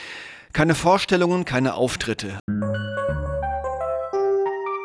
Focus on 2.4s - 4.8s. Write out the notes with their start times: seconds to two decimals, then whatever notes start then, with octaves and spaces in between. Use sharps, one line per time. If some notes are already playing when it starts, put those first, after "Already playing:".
2.48 G#2
2.62 C#5
2.74 F#6
2.97 C#5
3.09 D2
3.26 C#5
3.43 G5
3.64 C5
3.81 E5
4.13 G4
4.46 A#5
4.66 D6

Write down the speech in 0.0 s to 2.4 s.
Keine Vorstellungen, keine Auftritte.